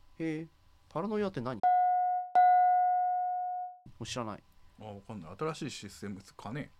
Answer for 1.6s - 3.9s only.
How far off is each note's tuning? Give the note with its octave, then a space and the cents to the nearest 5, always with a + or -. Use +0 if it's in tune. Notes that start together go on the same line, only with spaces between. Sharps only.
F#5 -35
F#5 -35